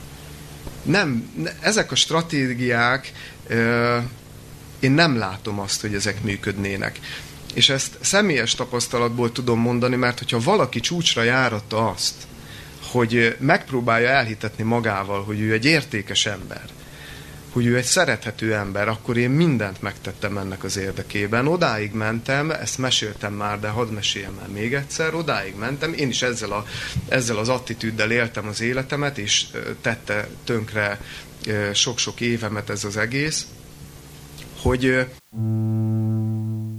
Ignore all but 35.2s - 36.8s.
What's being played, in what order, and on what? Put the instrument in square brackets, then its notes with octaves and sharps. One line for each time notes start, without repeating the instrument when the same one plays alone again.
[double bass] A2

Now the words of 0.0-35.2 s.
Nem, ezek a stratégiák, én nem látom azt, hogy ezek működnének. És ezt személyes tapasztalatból tudom mondani, mert hogyha valaki csúcsra járatta azt, hogy megpróbálja elhitetni magával, hogy ő egy értékes ember, hogy ő egy szerethető ember, akkor én mindent megtettem ennek az érdekében. Odáig mentem, ezt meséltem már, de hadd meséljem el még egyszer, odáig mentem, én is ezzel, a, ezzel az attitűddel éltem az életemet, és tette tönkre sok-sok évemet ez az egész, hogy